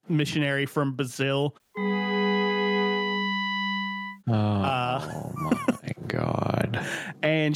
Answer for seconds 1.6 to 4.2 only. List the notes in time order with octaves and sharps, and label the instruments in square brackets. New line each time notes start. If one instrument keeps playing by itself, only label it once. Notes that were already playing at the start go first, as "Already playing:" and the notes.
[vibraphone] G3 [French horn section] B3 G#4 [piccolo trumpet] B5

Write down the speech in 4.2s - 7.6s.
oh uh, my god. and